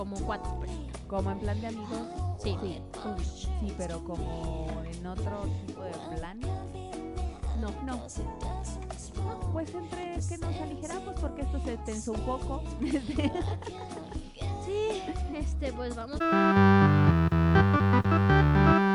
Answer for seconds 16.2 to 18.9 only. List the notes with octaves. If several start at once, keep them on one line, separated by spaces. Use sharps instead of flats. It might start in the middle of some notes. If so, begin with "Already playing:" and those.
Already playing: E4
G3
G2
D3
E2
E2
G2 G4
D4
G2
B3
G2
E4
D2 G4
G3
E4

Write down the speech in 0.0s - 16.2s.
como cuatro. Como en plan de amigos, Sí. sí, sí, pero como en otro tipo de plan, No. no. No, Pues entre que nos aligeramos porque esto se tensó un poco. Sí, este, pues vamos